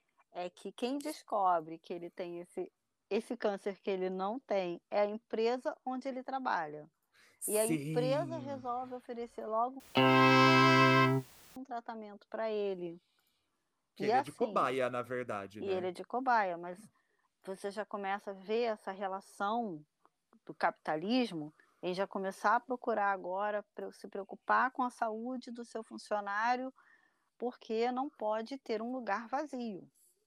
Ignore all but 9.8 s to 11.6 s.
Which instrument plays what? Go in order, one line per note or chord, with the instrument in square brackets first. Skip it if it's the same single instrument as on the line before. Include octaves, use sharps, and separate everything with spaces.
[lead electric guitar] C3 [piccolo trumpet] E4 [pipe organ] C5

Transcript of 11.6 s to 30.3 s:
um tratamento para ele. Que e ele assim, é de assim, cobaia, na verdade. E né? ele é de cobaia, mas você já começa a ver essa relação do capitalismo em já começar a procurar agora se preocupar com a saúde do seu funcionário, porque não pode ter um lugar vazio.